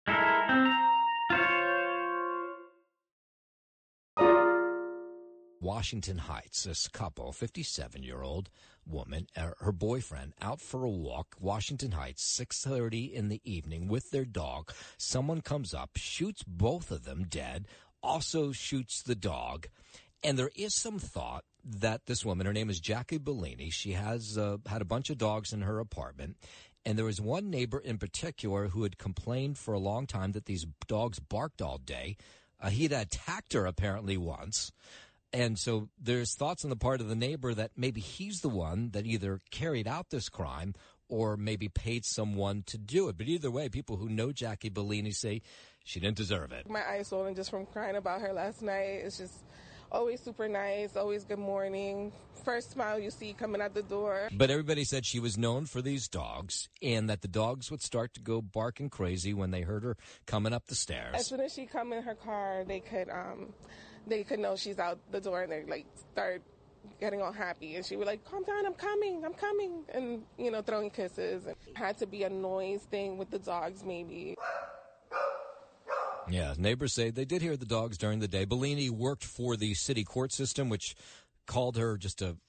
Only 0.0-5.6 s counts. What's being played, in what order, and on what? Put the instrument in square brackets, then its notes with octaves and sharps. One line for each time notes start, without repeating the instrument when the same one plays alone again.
[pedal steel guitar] G#3 E4 A4 A#4
C4
A#5
F4 C5 C#5
[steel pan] F4 G#4 D5 A#5 D#6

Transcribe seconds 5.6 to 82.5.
Washington Heights. This couple, 57 year old woman, uh, her boyfriend out for a walk, Washington Heights, 6.30 in the evening with their dog. Someone comes up, shoots both of them dead, also shoots the dog. And there is some thought that this woman, her name is Jackie Bellini, she has uh, had a bunch of dogs in her apartment. And there was one neighbor in particular who had complained for a long time that these dogs barked all day. Uh, he had attacked her apparently once. And so there's thoughts on the part of the neighbor that maybe he's the one that either carried out this crime or maybe paid someone to do it. But either way, people who know Jackie Bellini say she didn't deserve it. My eyes swollen just from crying about her last night. It's just always super nice, always good morning. First smile you see coming out the door. But everybody said she was known for these dogs and that the dogs would start to go barking crazy when they heard her coming up the stairs. As soon as she come in her car, they could um they could know she's out the door and they like start getting all happy and she would like calm down i'm coming i'm coming and you know throwing kisses and had to be a noise thing with the dogs maybe Yeah, neighbors say they did hear the dogs during the day. Bellini worked for the city court system, which called her just a